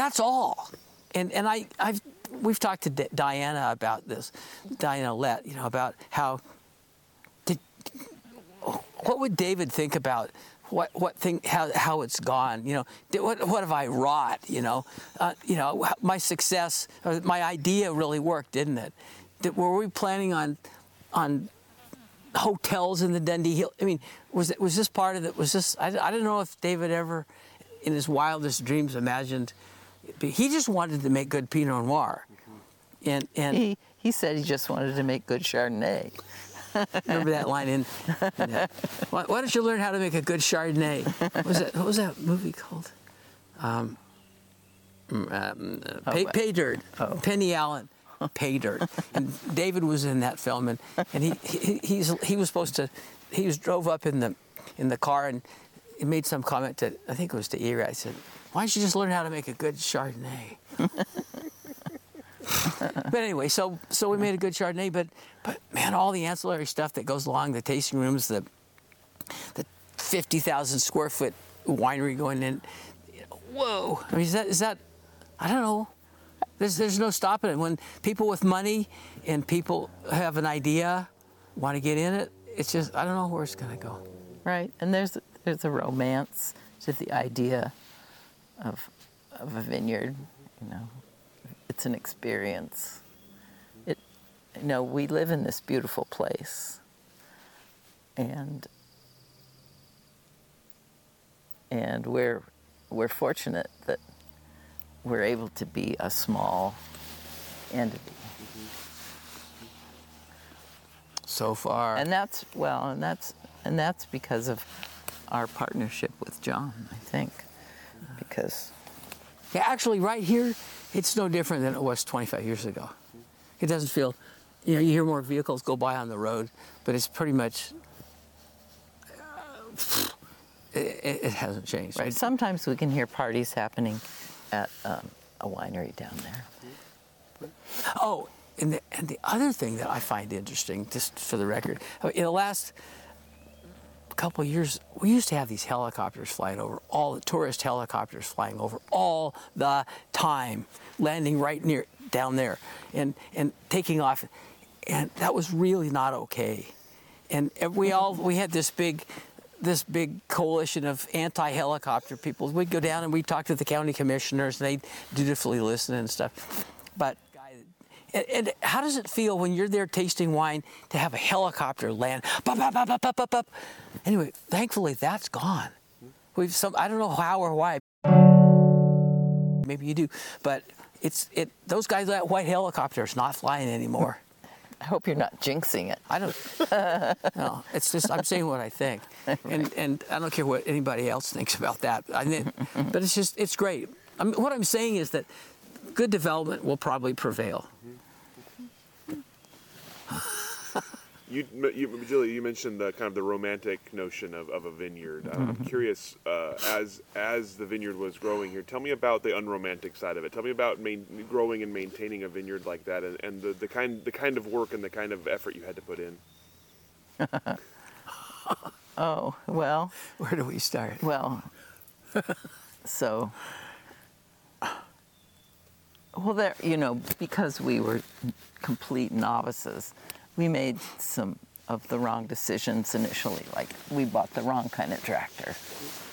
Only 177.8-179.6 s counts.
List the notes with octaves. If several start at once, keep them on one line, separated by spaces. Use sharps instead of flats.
D3 F#3